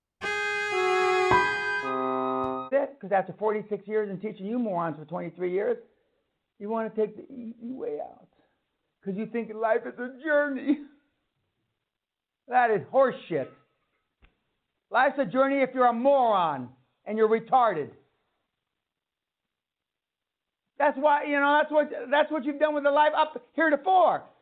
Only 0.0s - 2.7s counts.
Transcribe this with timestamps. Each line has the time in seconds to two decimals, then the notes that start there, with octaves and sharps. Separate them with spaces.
0.23 G#4 G6
0.73 F#4 E6
1.31 B5 G6
1.84 C3 D#6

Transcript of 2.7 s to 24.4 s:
that? Because after 46 years and teaching you morons for 23 years, you want to take the easy way out. Because you think life is a journey. That is horseshit. Life's a journey if you're a moron and you're retarded. That's why, you know, that's what that's what you've done with the life up heretofore.